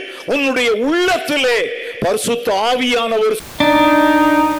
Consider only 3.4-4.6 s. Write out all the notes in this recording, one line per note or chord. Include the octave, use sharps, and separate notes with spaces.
D4 D#4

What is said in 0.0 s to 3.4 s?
உன்னுடைய உள்ளத்திலே பரிசுத்த ஆவியானவர்